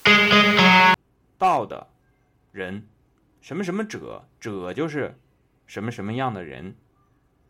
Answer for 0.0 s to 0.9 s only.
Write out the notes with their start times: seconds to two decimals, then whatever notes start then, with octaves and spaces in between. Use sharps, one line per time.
0.07 G#3
0.32 G#3
0.59 F#3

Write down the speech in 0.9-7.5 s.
道的人，什么什么者，者就是什么什么样的人。